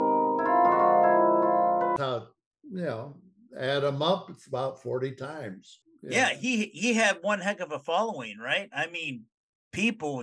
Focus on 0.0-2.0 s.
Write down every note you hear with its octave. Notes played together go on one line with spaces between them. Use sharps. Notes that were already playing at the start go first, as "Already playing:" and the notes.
Already playing: C3 D#3 G#3 B3 A#4
E4
F4
D3 F3 G#3 F4
F#4
F4
E4
F4
B4